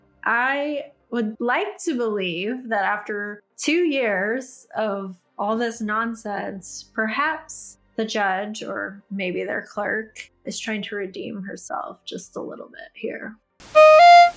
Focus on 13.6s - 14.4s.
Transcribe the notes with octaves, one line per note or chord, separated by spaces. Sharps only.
D#5
F5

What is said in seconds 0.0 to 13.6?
I would like to believe that after two years of all this nonsense, perhaps the judge or maybe their clerk is trying to redeem herself just a little bit here.